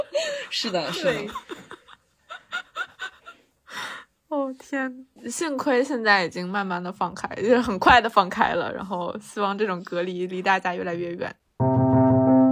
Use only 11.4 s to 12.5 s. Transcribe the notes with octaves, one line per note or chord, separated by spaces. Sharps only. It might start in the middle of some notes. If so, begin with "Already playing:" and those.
C3
C3
C3
C3
C4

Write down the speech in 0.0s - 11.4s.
是的，是的。哦天！幸亏现在已经慢慢的放开，就是很快的放开了。然后希望这种隔离离大家越来越远。